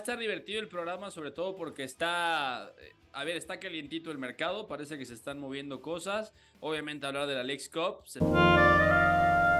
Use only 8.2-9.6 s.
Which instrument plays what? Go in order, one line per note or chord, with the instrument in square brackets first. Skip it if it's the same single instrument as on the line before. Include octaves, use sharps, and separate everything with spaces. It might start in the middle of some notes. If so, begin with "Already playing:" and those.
Already playing: [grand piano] F2 D#3 A#3 D#4
[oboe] F4
D5
D#5
F5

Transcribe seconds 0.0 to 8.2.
estar divertido el programa, sobre todo porque está, eh, a ver, está calientito el mercado, parece que se están moviendo cosas. Obviamente hablar de la Leagues Cup, se